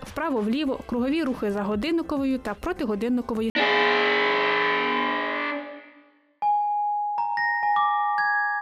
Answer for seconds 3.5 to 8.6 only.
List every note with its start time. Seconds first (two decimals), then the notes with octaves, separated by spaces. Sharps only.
3.56 D4 G#4
6.42 G#5
7.18 A#5
7.37 A#6
7.63 G#5
7.76 D6
8.18 G#6